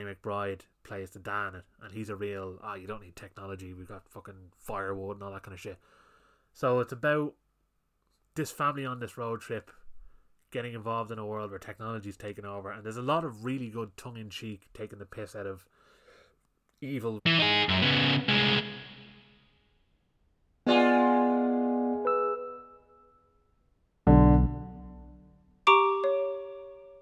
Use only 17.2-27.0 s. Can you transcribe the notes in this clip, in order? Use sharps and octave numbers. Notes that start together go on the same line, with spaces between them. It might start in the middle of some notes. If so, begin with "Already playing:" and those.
E3
D#4 G#4
F#2
C#3 B3
C2 G#3
G#3 B3 F4 G#4 D5 F#5
B4 E6
B1 D3
G4 A#5 C#6 D6 D7
C#5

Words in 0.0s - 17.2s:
McBride plays the Dan, and he's a real ah, oh, you don't need technology. We've got fucking firewood and all that kind of shit. So it's about this family on this road trip getting involved in a world where technology's taken over, and there's a lot of really good tongue in cheek taking the piss out of evil,